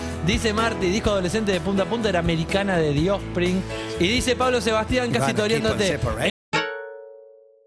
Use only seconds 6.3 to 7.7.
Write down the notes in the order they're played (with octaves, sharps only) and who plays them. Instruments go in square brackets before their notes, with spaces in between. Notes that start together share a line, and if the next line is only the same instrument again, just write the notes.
[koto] A4 A#4 C#5 F#5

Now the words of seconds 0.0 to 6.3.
Dice Marty, disco adolescente de punta a punta era americana de The Offspring. Y dice Pablo Sebastián, casi a toreándote, keep on separated.